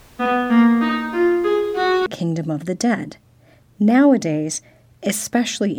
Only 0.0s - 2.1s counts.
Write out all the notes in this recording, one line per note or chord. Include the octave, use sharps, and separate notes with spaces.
B3
A#3
D#4
F4
G#4
F#4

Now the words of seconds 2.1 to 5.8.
kingdom of the dead. Nowadays, especially